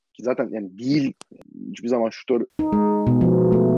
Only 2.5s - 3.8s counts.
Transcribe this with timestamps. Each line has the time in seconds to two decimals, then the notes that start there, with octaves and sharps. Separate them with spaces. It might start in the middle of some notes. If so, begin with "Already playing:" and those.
2.59 D#4
2.73 G#3
3.07 B2
3.21 F3
3.52 A3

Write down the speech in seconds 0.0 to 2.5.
Ki zaten yani değil hiçbir zaman şutör